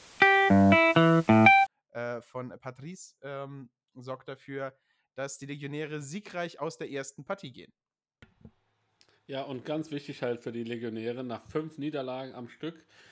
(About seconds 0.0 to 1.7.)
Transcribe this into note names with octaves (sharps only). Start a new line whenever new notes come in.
G4
G2
E4
E3
A2
G5